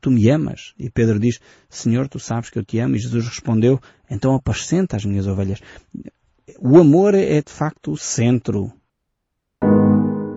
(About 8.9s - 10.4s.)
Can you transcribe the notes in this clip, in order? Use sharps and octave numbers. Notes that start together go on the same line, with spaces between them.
G#2 D#3 G#3 B3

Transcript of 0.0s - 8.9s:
tu me amas? E Pedro diz, Senhor, tu sabes que eu te amo. E Jesus respondeu, então apacenta as minhas ovelhas. O amor é de facto o centro,